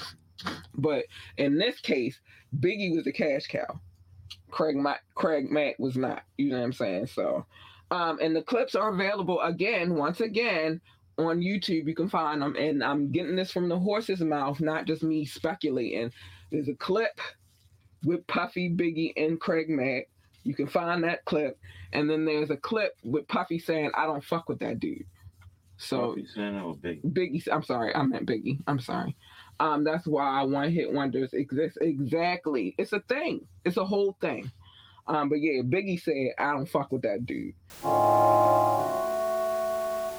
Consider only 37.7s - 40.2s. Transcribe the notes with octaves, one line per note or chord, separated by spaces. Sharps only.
A2 D3 D#3 C#4 F4
A3 F#4